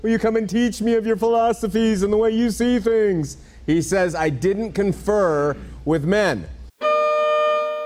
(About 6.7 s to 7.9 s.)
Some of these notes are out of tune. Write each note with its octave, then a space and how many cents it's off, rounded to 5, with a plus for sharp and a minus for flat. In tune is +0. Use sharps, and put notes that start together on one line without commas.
A#4 +5 D#5 -45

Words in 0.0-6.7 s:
Will you come and teach me of your philosophies and the way you see things?" He says, I didn't confer with men.